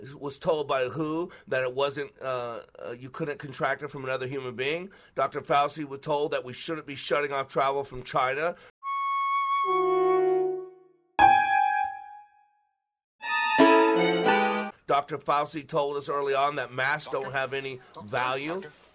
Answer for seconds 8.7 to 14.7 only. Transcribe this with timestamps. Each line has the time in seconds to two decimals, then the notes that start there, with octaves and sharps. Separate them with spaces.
8.84 C#6
9.66 D#3 F4 F#4
11.19 G5 G#5
13.24 A5 A#5 D#6
13.58 C#4 E4 A4
13.95 F3 F#5
14.26 G#3 G4 B4 A5